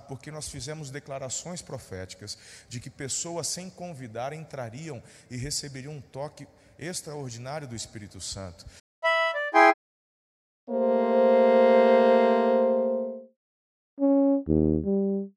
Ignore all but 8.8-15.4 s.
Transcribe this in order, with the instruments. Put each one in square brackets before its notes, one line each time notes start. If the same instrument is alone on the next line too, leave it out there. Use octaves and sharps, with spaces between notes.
[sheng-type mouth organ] E5 B5
D5
E4 G#4 G5 G#5 C6
[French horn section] A3 A#3 G4 C5
[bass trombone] C#4
D#2
G3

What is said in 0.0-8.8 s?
porque nós fizemos declarações proféticas de que pessoas sem convidar entrariam e receberiam um toque extraordinário do Espírito Santo.